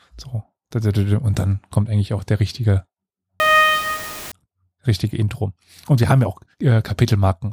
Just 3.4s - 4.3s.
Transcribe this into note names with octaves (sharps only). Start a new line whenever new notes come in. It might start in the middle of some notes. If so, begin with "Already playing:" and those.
Already playing: D#5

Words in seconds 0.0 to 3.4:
So. Und dann kommt eigentlich auch der richtige,